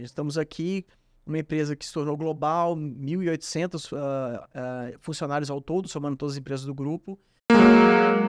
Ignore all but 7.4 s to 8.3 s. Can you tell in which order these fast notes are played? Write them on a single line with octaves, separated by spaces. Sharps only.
A#3 G#3 F#3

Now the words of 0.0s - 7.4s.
estamos aqui, uma empresa que se tornou global, 1.800 ah, ah, funcionários ao todo, somando todas as empresas do grupo,